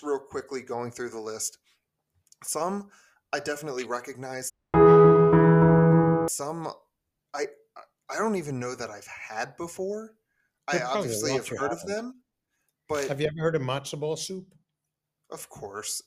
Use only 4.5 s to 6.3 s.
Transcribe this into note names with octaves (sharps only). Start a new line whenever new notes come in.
E3 G#4
E3
E3
E3
E3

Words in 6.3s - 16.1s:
Some I I don't even know that I've had before. I probably a obviously have heard of them, but Have you ever heard of matzo ball soup? of course.